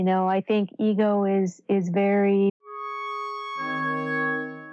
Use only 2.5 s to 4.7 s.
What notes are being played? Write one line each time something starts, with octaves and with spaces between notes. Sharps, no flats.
G#4 C#6
D#3 C4 C#5